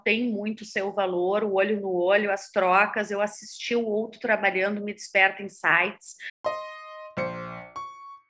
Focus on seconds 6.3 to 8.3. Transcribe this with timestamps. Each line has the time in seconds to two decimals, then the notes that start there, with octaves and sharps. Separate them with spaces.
6.45 D#5 C6
7.17 A#1 C5 C#7
7.76 C#6